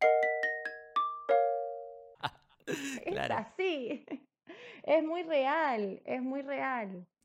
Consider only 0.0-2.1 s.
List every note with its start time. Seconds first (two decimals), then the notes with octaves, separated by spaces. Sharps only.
0.01 A#4 D#5 F#5 C7
0.23 B6
0.43 A#6
0.65 G#6
0.96 D6
1.29 A#4 C#5 F5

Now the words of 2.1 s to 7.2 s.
es Claro. así. Es muy real, es muy real.